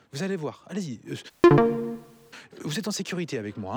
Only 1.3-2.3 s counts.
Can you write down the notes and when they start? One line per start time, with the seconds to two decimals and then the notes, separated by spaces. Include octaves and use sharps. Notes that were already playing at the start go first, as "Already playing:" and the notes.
1.44 F4
1.51 D3
1.58 A#3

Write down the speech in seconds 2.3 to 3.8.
vous êtes en sécurité avec moi.